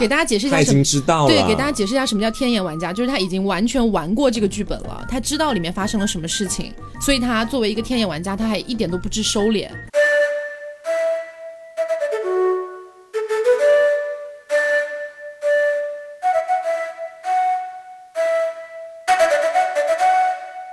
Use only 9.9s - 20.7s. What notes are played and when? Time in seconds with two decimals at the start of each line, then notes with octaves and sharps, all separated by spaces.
9.95 D5
10.86 E5
11.77 E5
11.89 E5
12.00 D5
12.12 A4
12.23 F#4
13.14 A4
13.29 A4
13.45 B4
13.60 D5
14.51 D5
15.43 D5
16.23 F#5
16.34 E5
16.49 F#5
16.64 E5
17.25 F#5
18.16 E5
19.08 F#5
19.20 E5
19.30 D5
19.42 E5
19.54 F#5
19.76 D5
19.88 E5
19.99 F#5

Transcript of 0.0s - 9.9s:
给大家解释一下，他已经知道了。对，给大家解释一下什么叫天眼玩家，就是他已经完全玩过这个剧本了，他知道里面发生了什么事情，所以他作为一个天眼玩家，他还一点都不知收敛。